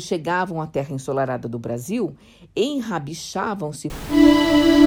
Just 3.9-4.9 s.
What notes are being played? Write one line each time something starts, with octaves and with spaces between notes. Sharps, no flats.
D4 E4 B5